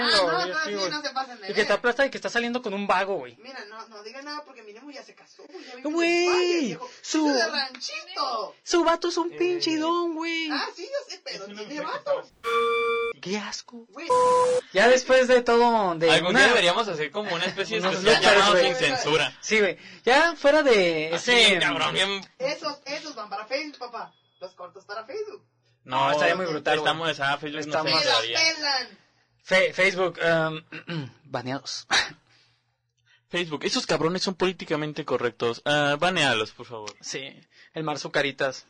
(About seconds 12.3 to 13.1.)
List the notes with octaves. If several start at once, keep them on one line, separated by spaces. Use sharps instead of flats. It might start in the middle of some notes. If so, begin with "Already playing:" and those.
A#4 D6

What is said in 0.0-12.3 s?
Ah, lo- no, no, sí, no se pasen de Y que te ver. aplasta y que está saliendo con un vago, güey. Mira, no, no diga nada porque mi Nemo ya se casó, güey. Güey, su- de ranchito. Su vato es un pinche don, güey. Ah, sí, yo sé, pero tiene vato.